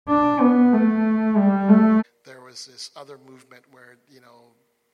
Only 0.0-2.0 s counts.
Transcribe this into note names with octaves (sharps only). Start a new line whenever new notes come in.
D4
B3
A3
G3
A3